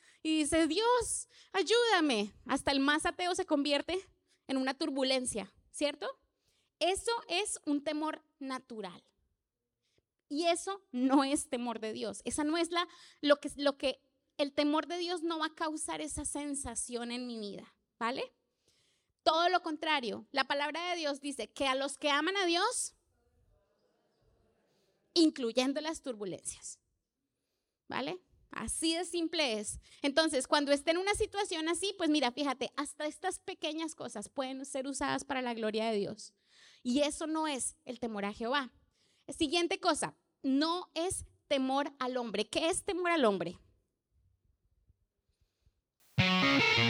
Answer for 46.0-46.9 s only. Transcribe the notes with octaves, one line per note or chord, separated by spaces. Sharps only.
F#3
C#4 D#5
A4 A#4
A#2 A#4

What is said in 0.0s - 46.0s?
y dice, Dios, ayúdame. Hasta el más ateo se convierte en una turbulencia, ¿cierto? Eso es un temor natural. Y eso no es temor de Dios. Esa no es la, lo, que, lo que el temor de Dios no va a causar esa sensación en mi vida, ¿vale? Todo lo contrario, la palabra de Dios dice que a los que aman a Dios, incluyendo las turbulencias, ¿vale? Así de simple es. Entonces, cuando esté en una situación así, pues mira, fíjate, hasta estas pequeñas cosas pueden ser usadas para la gloria de Dios. Y eso no es el temor a Jehová. Siguiente cosa, no es temor al hombre. ¿Qué es temor al hombre?